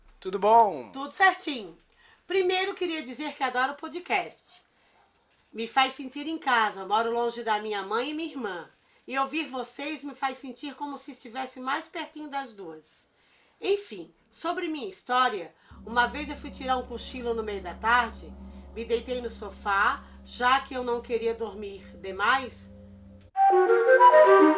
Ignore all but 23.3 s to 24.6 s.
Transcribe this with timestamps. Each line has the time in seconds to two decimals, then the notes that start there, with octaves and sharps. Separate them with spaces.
23.37 G5
23.52 F#4
23.68 A#4
23.87 C5
23.99 B5
24.12 D#5
24.26 G4
24.41 D#4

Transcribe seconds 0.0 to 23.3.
Tudo bom? Tudo certinho. Primeiro, queria dizer que adoro podcast. Me faz sentir em casa. Moro longe da minha mãe e minha irmã. E ouvir vocês me faz sentir como se estivesse mais pertinho das duas. Enfim, sobre minha história, uma vez eu fui tirar um cochilo no meio da tarde, me deitei no sofá, já que eu não queria dormir demais.